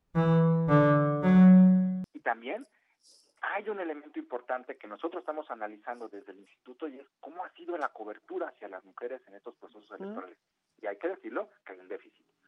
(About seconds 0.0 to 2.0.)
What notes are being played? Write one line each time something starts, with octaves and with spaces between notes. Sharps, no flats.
E3
D3
F#3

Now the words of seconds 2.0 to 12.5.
Y también hay un elemento importante que nosotros estamos analizando desde el instituto y es cómo ha sido la cobertura hacia las mujeres en estos procesos electorales y hay que decirlo, que hay un déficit.